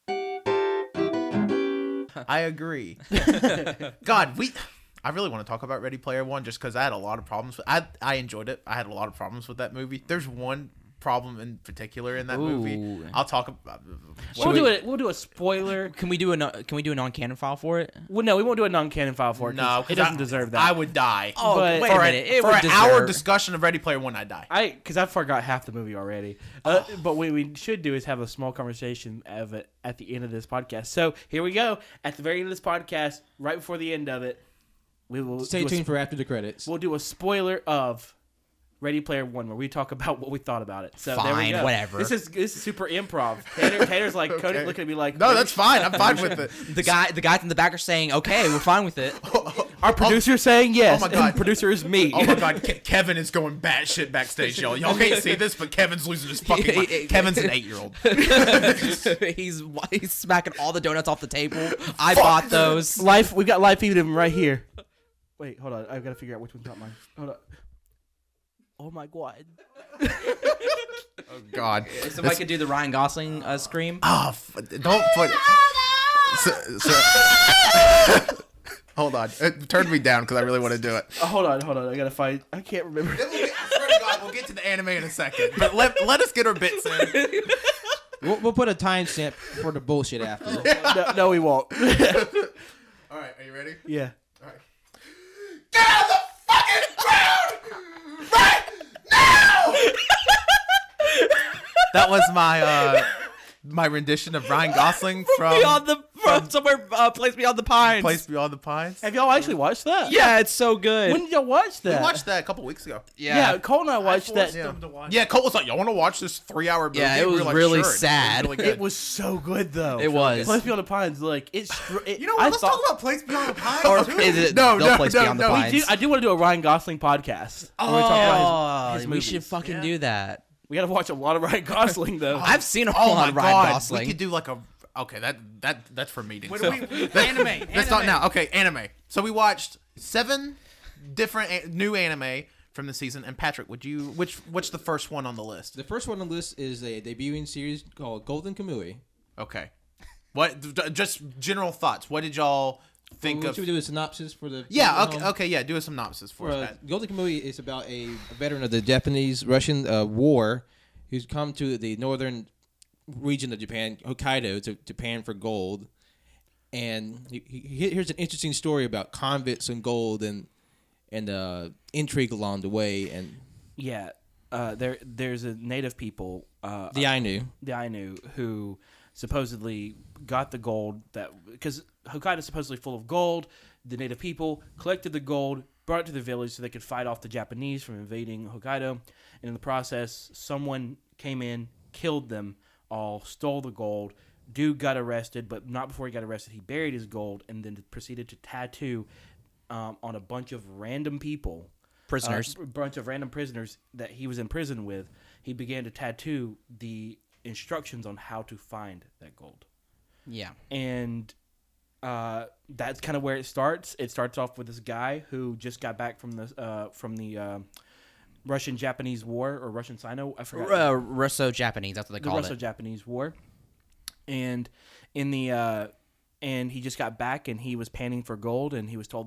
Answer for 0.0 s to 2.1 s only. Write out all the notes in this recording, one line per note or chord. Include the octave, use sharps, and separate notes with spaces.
G4 F#5
D#4 F4 G4 A4 A#4 C5
F#2 D#3 E4 G4
B3 B4
E2 G2 C3 D#3 G#3
C#4 G4 B4 G5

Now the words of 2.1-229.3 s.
I agree. God, we. I really want to talk about Ready Player One just because I had a lot of problems. With, I I enjoyed it. I had a lot of problems with that movie. There's one problem in particular in that movie. I'll talk about. We'll do it. We'll do a spoiler. Can we do a can we do a non-canon file for it? Well, no, we won't do a non-canon file for it. No, it doesn't I- deserve that. I would die. Oh, But- wait for a minute. It for would an hour discussion of Ready Player One, I die. I because I forgot half the movie already. Uh, But what we should do is have a small conversation of it at the end of this podcast. So here we go. At the very end of this podcast, right before the end of it, we will Stay do a tuned sp- for after the credits. we'll do a spoiler of Ready Player One where we talk about what we thought about it. So there we Fine, go. whatever. This is this is super improv. Tanner, Tanner's like Cody looking at me like No, that's fine. I'm fine with it. The guy the guys in the back are saying, "Okay, we're fine with it." Our producer saying yes. Oh my God. Producer is me. Oh my god, Ke- Kevin is going batshit backstage, y'all. Y'all can't see this, but Kevin's losing his fucking mind. Kevin's an eight year old. he's he's smacking all the donuts off the table. I bought those. Life, we got life feeding him right here. Wait, hold on. I've got to figure out which one's not mine. Hold on. Oh my god. Oh god. If somebody could do the Ryan Gosling uh, scream. Oh, f- don't put. So, so- hold on. Uh, turn me down because I really want to do it. Oh, hold on, hold on. I gotta find. I can't remember. I swear to God, we'll get to the anime in a second. But let, let us get our bits in. We'll, we'll put a timestamp for the bullshit after. no, no, we won't. All right, are you ready? yeah. Get out of the fucking ground right now! that was my uh my rendition of Ryan Gosling from beyond the from somewhere uh, place beyond the pines. Place Beyond the Pines. Have y'all actually watched that? yeah, it's so good. When did y'all watch We that? watched that a couple weeks ago. Yeah, yeah, Cole and I watched that. forced them to watch Yeah, Cole was like, "Y'all want to watch this three-hour movie?" Yeah, it We was like, really "Sure." It was sad. really. It was so good though. It was. Place Beyond the Pines, like it's. It, You know what? I Let's thought, talk about Place Beyond the Pines. Or too. is it no, no, Place no, Beyond the. Pines? I do, I do want to do a Ryan Gosling podcast. where we talk about Oh, his- his we should fucking Yeah. do that. We got to watch a lot of Ryan Gosling though. I've seen a Oh lot my of Ryan god, Gosling. we could do like a. Okay, that that that's for meetings. What So- do we? anime. Let's talk now. Okay, anime. So we watched seven different a- new anime from the season. And Patrick, would you which what's the first one on the list? The first one on the list is a debuting series called Golden Kamuy. Okay, what d- just general thoughts? What did y'all think What of? should we do a synopsis for the Yeah, okay, home? okay, yeah. Do a synopsis for us, Uh, Golden Kamuy is about a veteran of the Japanese-Russian uh, war who's come to the northern region of Japan, Hokkaido, to Japan for gold. And he, he, here's an interesting story about convicts and gold and and uh, intrigue along the way. And yeah, uh, there there's a native people, uh, the Ainu. the Ainu, who supposedly got the gold that because Hokkaido is supposedly full of gold. The native people collected the gold, brought it to the village so they could fight off the Japanese from invading Hokkaido. And in the process, someone came in, killed them all, stole the gold. Dude got arrested, but not before he got arrested. He buried his gold and then proceeded to tattoo um, on a bunch of random people, Prisoners. uh, a bunch of random prisoners that he was in prison with. He began to tattoo the instructions on how to find that gold, yeah. and uh, that's kind of where it starts. It starts off with this guy who just got back from the uh, from the uh, Russian Japanese War or Russian Sino. I forgot Uh, Russo Japanese. That's what they the call it. Russo-Japanese War, and in the uh, and he just got back and he was panning for gold and he was told